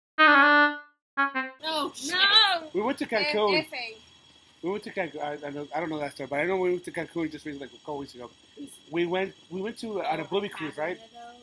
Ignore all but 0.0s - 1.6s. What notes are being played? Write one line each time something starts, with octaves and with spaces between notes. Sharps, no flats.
D#4
D4
C#4
D4
C#4
C4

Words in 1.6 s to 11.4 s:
Oh. No. We went to Cancun. F- FA. We went to Cancun. I, I, know, I don't know that story, but I know we went to Cancun just recently, like a couple weeks ago. We went we went to on a booby cruise, right?